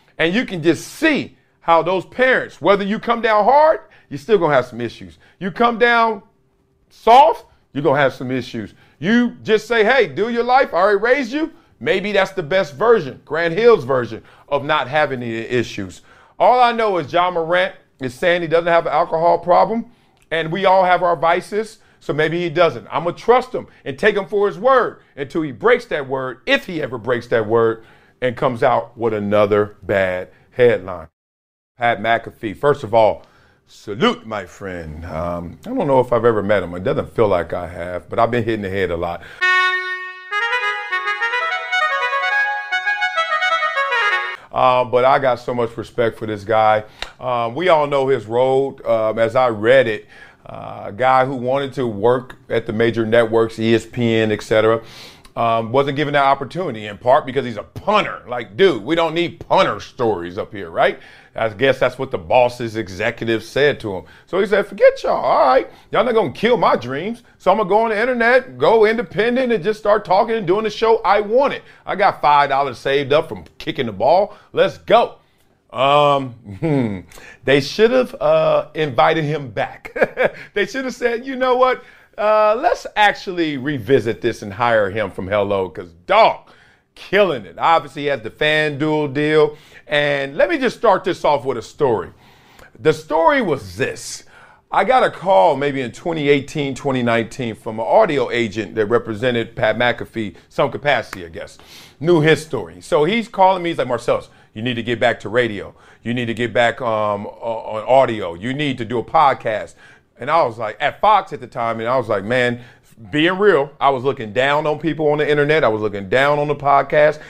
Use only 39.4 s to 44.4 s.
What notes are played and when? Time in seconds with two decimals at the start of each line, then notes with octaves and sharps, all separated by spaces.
39.42 F#4
40.32 G#4
40.41 A#4
40.52 B4
40.62 G#4
40.92 F#4
41.07 G#4
41.22 A#4
41.32 B4
41.41 E5
41.51 F#5
41.72 F#5
41.81 D#5
41.91 C#5
42.01 B4
42.12 C#5
42.22 F#5
42.31 G#5
42.72 F#5
42.86 G#5
43.01 F#5
43.17 E5
43.31 D#5
43.42 F#5
43.51 E5
43.61 D#5
43.76 C#5
43.91 B4
43.96 A#4
44.02 G#4
44.11 F#4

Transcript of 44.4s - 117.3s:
Uh, but I got so much respect for this guy. Um, we all know his road. Um, as I read it, uh, a guy who wanted to work at the major networks, ESPN, etc. Um, wasn't given that opportunity in part because he's a punter. Like, dude, we don't need punter stories up here, right? I guess that's what the boss's executives said to him. So he said, forget y'all. All right. Y'all not going to kill my dreams. So I'm going to go on the internet, go independent, and just start talking and doing the show I want it. I got $5 saved up from kicking the ball. Let's go. Um, hmm, they should have uh, invited him back. they should have said, you know what? Uh, let's actually revisit this and hire him from Hello, because dog, killing it. Obviously, he has the FanDuel deal. And let me just start this off with a story. The story was this I got a call maybe in 2018, 2019 from an audio agent that represented Pat McAfee, some capacity, I guess. Knew his story. So he's calling me. He's like, Marcellus, you need to get back to radio. You need to get back um, on audio. You need to do a podcast. And I was like, at Fox at the time, and I was like, man, being real, I was looking down on people on the internet. I was looking down on the podcast.